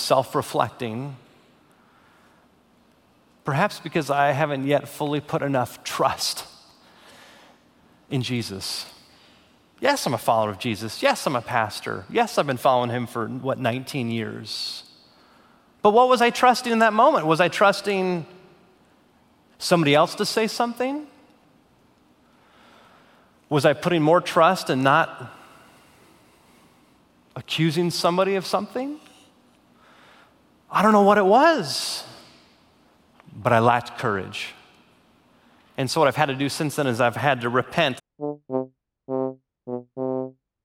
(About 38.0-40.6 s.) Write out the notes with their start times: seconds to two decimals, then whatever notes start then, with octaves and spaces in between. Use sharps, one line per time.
38.21 D3
38.51 C3
39.09 C3
39.68 B2
39.98 C3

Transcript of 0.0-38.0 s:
self reflecting, perhaps because I haven't yet fully put enough trust in Jesus. Yes, I'm a follower of Jesus. Yes, I'm a pastor. Yes, I've been following him for, what, 19 years. But what was I trusting in that moment? Was I trusting somebody else to say something? Was I putting more trust in not accusing somebody of something. I don't know what it was, but I lacked courage. And so, what I've had to do since then is I've had to repent.